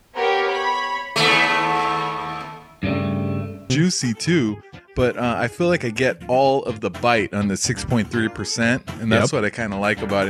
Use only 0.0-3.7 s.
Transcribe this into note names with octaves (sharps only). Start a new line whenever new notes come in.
B3 G4 A#4 C#5
C#5 B5
D#2 A3
G2 C#3 G3 A3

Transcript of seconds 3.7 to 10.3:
juicy too. but uh, I feel like I get all of the bite on the 6.3%, and that's Yep. what I kind of like about it.